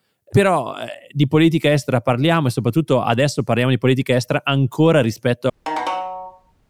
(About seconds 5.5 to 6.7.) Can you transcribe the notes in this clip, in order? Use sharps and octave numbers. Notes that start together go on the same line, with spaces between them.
D#3
B2
F#3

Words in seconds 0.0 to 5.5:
però eh, di politica estera parliamo e soprattutto adesso parliamo di politica estera ancora rispetto